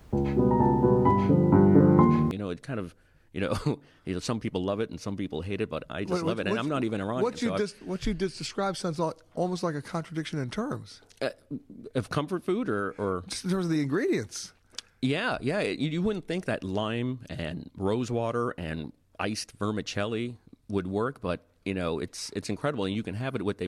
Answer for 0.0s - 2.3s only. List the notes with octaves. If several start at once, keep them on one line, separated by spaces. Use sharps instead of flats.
C#2
B2 G3 B3
A#5
C#2 A5
B2 G3 B3
G2 B5
D3 F3
G2
D3 F3
D#2 C6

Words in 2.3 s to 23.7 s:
You know, it kind of, you know, you know, some people love it and some people hate it, but I just Wait, love it, and I'm not even Iranian. What you so just what you just described sounds like, almost like a contradiction in terms. uh, of comfort food, or, or Just in terms of the ingredients. yeah, yeah, you, you wouldn't think that lime and rose water and iced vermicelli would work, but you know, it's it's incredible, and you can have it with a